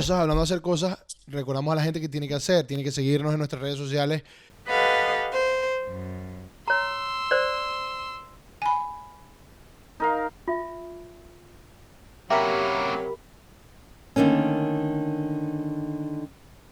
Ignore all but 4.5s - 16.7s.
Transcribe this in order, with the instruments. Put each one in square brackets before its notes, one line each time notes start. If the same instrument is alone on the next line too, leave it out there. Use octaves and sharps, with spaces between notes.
[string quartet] G4 A4 B4 D#5 F5 F#5
C5
F#2
[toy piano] C#5 A#5 [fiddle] C6 E6
[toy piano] C5 D5
[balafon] G#5 B5
[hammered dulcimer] D#4 A#4 F5
[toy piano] F4 E5
[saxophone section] C3 F#3 [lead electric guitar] A#3 C#4 [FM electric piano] G4 A#4 B5 [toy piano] E5
[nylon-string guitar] D3 D#3 A3 A#3 C#4